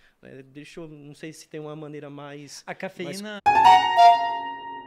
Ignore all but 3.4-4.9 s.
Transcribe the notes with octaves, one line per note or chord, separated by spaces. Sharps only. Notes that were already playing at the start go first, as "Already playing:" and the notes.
G#5
A5
F#5 A#5
F5